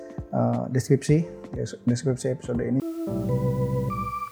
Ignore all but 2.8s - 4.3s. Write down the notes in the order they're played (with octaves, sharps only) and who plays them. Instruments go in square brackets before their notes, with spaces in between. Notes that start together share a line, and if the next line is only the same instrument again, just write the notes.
[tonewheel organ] E4
[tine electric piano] B1 A2 G3
[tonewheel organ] C3 B4
D6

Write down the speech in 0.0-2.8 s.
uh, deskripsi deskripsi episode ini.